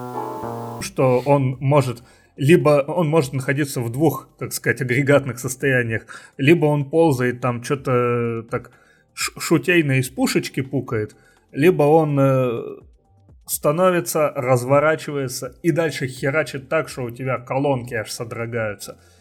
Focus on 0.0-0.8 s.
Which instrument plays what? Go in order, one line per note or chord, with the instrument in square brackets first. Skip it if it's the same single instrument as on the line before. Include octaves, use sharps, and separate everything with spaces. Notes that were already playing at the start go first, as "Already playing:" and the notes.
Already playing: [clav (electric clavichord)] B2
[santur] G#3 C#4 E4 A4
[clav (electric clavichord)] A#2